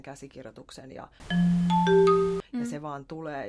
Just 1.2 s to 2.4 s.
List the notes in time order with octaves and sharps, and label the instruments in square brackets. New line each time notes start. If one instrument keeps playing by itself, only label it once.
[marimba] F3
A5
G4
D#6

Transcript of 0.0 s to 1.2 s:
käsikirjoituksen ja,